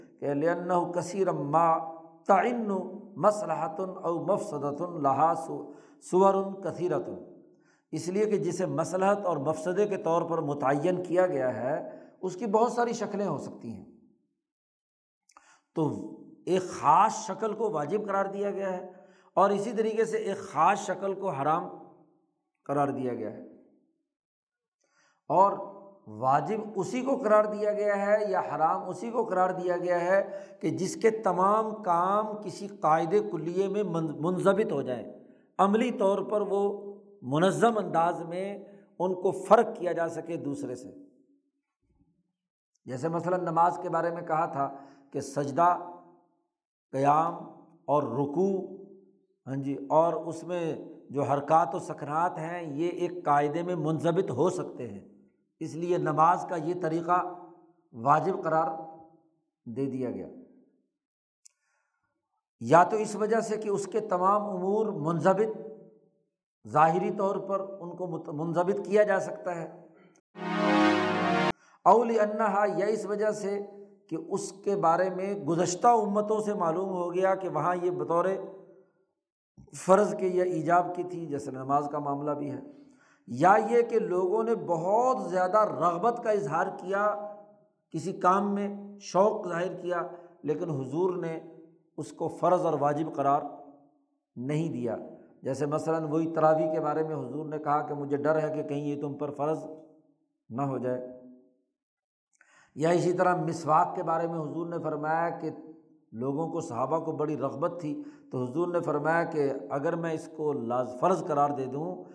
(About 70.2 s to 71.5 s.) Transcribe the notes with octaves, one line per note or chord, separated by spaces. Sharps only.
G#2 F3 G#3 D#4 F#4
D#3 F#3 A#3 F4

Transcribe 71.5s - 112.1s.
اول انہا یا اس وجہ سے کہ اس کے بارے میں گزشتہ امتوں سے معلوم ہو گیا کہ وہاں یہ بطور فرض کے یا ایجاب کی تھی، جیسے نماز کا معاملہ بھی ہے۔ یا یہ کہ لوگوں نے بہت زیادہ رغبت کا اظہار کیا کسی کام میں، شوق ظاہر کیا، لیکن حضور نے اس کو فرض اور واجب قرار نہیں دیا۔ جیسے مثلاً وہی تراوی کے بارے میں حضور نے کہا کہ مجھے ڈر ہے کہ کہیں یہ تم پر فرض نہ ہو جائے۔ یا اسی طرح مسواک کے بارے میں حضور نے فرمایا کہ لوگوں کو صحابہ کو بڑی رغبت تھی تو حضور نے فرمایا کہ اگر میں اس کو لاز فرض قرار دے دوں